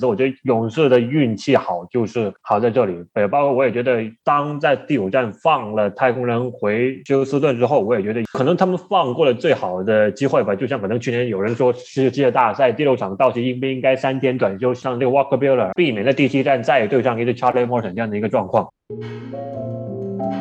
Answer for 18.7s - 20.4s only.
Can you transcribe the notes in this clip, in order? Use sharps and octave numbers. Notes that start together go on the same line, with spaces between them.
A#2 G#4
C4
C#5 F5
A#2 C5 E5
G3
C#4 E5 G5